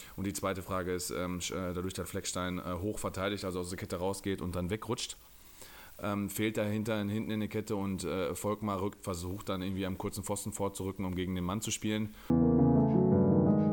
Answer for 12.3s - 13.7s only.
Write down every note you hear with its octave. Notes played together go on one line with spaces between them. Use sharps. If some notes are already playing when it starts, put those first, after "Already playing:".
Already playing: E2 C#3 E3
A#3
C#3
A3
F#3
G2
D#3
G#3